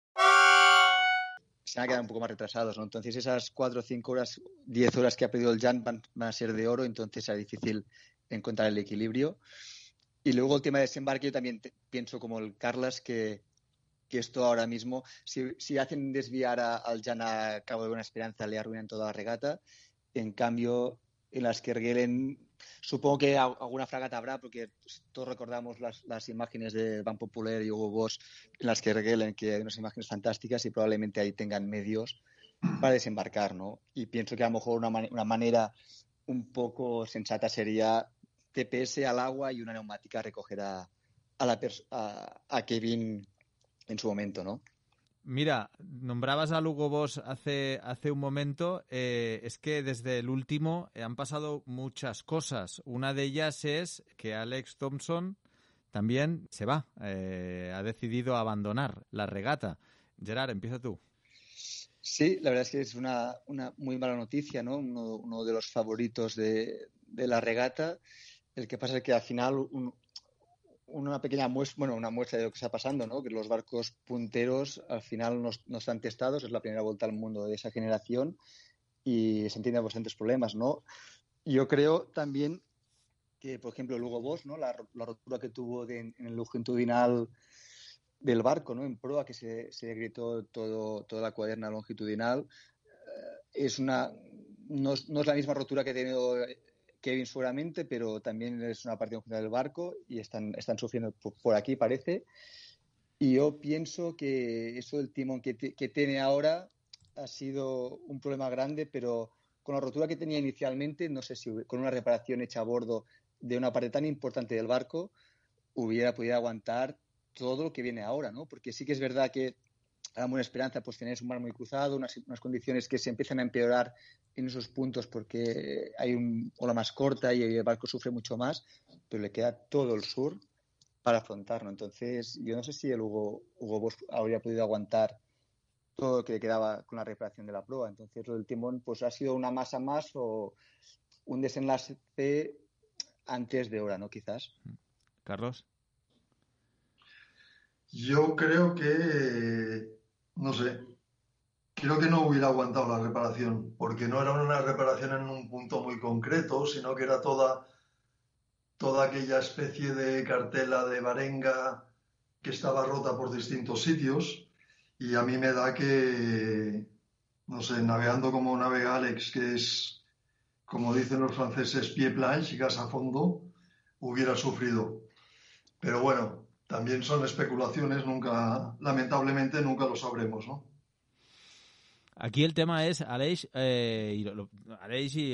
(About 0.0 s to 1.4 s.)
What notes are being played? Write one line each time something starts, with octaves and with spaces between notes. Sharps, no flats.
G4 C#5 F5 F#5